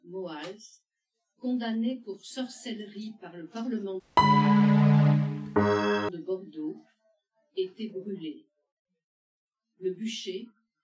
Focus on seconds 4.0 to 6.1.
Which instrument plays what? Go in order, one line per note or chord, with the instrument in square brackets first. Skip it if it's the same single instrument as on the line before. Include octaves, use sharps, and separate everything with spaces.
[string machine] D3 G#3 [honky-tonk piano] B5
[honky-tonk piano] G#2 [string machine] E6 G6 G#6